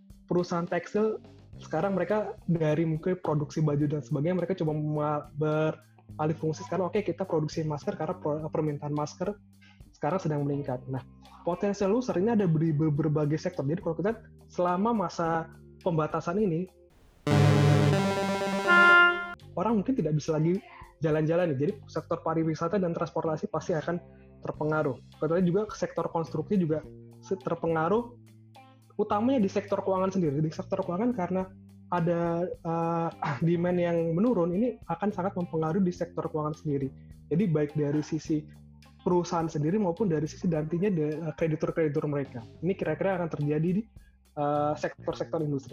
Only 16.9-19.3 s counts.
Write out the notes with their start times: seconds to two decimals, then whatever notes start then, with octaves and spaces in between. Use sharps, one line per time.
17.27 G#2 D3
17.93 G3
18.68 F4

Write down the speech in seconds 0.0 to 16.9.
Perusahaan tekstil sekarang mereka dari mungkin produksi baju dan sebagainya mereka coba beralih fungsi sekarang oke okay, kita produksi masker karena permintaan masker sekarang sedang meningkat. Nah, potensial user ini ada di berbagai sektor. Jadi kalau kita selama masa pembatasan ini,